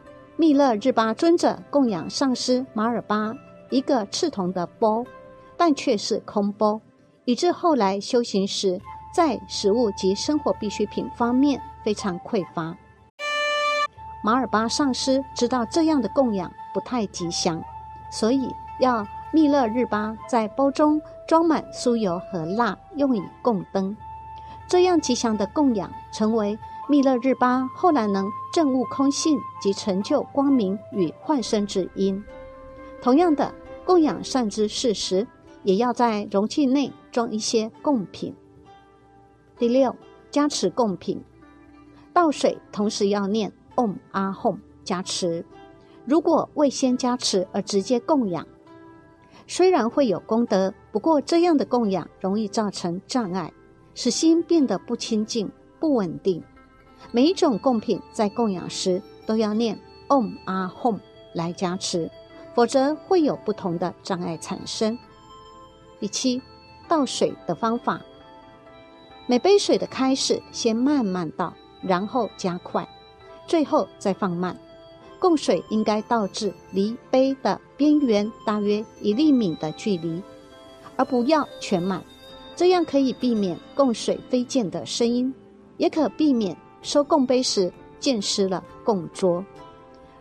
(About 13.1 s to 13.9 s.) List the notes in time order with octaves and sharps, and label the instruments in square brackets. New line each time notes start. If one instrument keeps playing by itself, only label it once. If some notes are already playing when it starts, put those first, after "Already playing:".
[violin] D5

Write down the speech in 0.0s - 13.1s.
密勒日巴尊者供养上师马尔巴一个赤铜的钵，但却是空钵，以致后来修行时在食物及生活必需品方面非常匮乏。